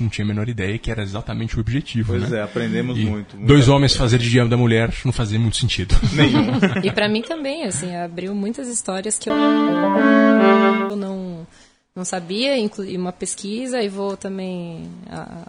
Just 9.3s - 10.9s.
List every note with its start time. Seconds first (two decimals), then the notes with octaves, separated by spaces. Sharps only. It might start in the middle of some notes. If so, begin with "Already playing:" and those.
Already playing: A3 D4
9.68 F3
9.82 G3
9.96 A3 C#4
10.38 G3